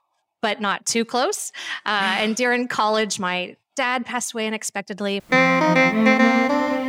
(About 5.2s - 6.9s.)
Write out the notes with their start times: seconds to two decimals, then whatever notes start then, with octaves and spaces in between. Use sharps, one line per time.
5.31 F3 C4
5.61 D#4
5.75 C4
5.91 A3
6.06 C4
6.19 A#3 C4
6.49 C4 D4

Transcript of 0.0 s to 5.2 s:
But not too close. Uh, and during college, my dad passed away unexpectedly.